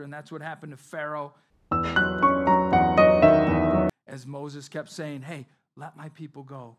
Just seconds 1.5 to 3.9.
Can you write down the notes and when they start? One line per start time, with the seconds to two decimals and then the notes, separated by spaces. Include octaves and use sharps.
1.71 E2 E6
1.96 F#3 F#6
2.22 C#4 C#6
2.47 F#3 A#5
2.72 E2 F#5
2.98 F#3 D#5
3.22 D#3 E5
3.48 E2
3.73 F#3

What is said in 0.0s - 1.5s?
And that's what happened to Pharaoh